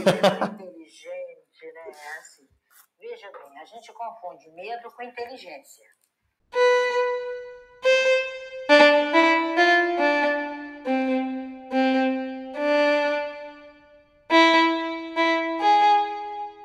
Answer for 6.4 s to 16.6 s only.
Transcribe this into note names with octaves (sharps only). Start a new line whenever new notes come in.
B4
C5
D4
E4
F4
D4
C4
C4
D4
E4
E4
G#4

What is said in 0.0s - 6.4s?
inteligente, né? É assim. Veja bem, a gente confunde medo com inteligência.